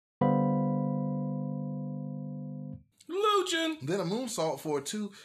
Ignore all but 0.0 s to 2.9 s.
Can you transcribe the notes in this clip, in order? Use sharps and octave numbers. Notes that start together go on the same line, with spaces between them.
D3 G3 B3 C5 F5 B5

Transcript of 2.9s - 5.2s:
Luching. Then a moonsault for a two.